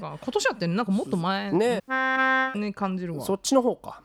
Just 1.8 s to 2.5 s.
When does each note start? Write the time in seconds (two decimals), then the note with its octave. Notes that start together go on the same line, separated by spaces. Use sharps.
1.90 C4
2.17 C4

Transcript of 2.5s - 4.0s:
に感じるわ。そっちの方か。